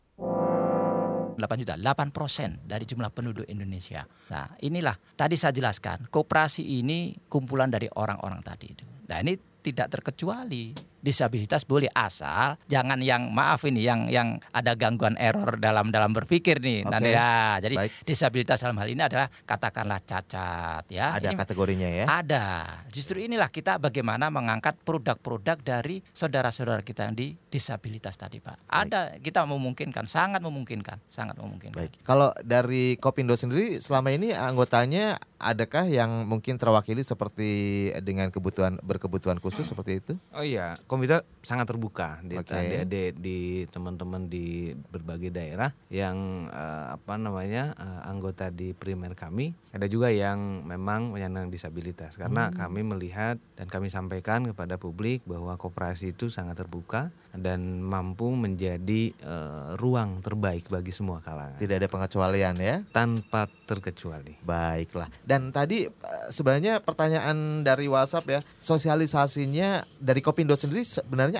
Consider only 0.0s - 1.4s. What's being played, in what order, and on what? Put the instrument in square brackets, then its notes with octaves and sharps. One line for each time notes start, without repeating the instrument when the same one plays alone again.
[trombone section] A1 F3 G3 A3 B3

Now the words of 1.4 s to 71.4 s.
8 juta, 8 persen dari jumlah penduduk Indonesia. Nah, inilah tadi saya jelaskan, koperasi ini kumpulan dari orang-orang tadi itu. Nah, ini tidak terkecuali disabilitas boleh asal jangan yang maaf ini yang yang ada gangguan error dalam dalam berpikir nih okay. nanti ya jadi Baik. disabilitas dalam hal ini adalah katakanlah cacat ya ada ini kategorinya ya ada justru inilah kita bagaimana mengangkat produk-produk dari saudara-saudara kita yang di disabilitas tadi pak Baik. ada kita memungkinkan sangat memungkinkan sangat memungkinkan Baik. kalau dari Kopindo sendiri selama ini anggotanya adakah yang mungkin terwakili seperti dengan kebutuhan berkebutuhan khusus hmm. seperti itu oh iya komite sangat terbuka di okay. adik di teman-teman di berbagai daerah yang uh, apa namanya uh, anggota di primer kami ada juga yang memang penyandang disabilitas karena hmm. kami melihat dan kami sampaikan kepada publik bahwa koperasi itu sangat terbuka dan mampu menjadi uh, ruang terbaik bagi semua kalangan. Tidak ada pengecualian ya? Tanpa terkecuali. Baiklah. Dan tadi sebenarnya pertanyaan dari WhatsApp ya, sosialisasinya dari Kopindo sendiri sebenarnya